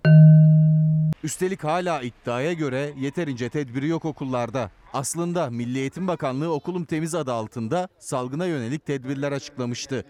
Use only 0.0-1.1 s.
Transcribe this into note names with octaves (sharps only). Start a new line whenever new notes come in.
D#3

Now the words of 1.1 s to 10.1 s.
Üstelik hala iddiaya göre yeterince tedbiri yok okullarda. Aslında Milli Eğitim Bakanlığı Okulum Temiz adı altında salgına yönelik tedbirler açıklamıştı.